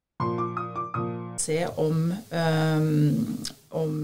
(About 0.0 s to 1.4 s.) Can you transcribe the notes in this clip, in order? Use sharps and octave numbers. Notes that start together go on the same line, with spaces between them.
A#2 F3 C6
D6
D#6
D6
A#2 F3 D#6